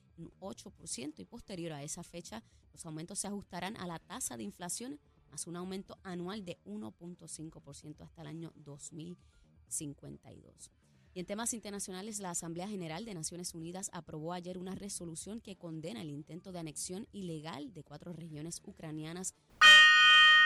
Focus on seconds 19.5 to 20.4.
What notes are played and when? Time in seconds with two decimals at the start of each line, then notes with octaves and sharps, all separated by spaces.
19.61 D#6 F#6 A#6 D#7 G7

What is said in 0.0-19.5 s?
un 8% y posterior a esa fecha los aumentos se ajustarán a la tasa de inflación más un aumento anual de 1.5% hasta el año 2052. Y en temas internacionales, la Asamblea General de Naciones Unidas aprobó ayer una resolución que condena el intento de anexión ilegal de cuatro regiones ucranianas